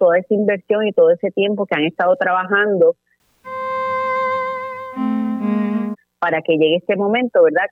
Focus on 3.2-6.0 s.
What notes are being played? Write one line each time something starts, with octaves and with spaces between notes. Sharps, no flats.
C5
A3 C4
G#3 A#3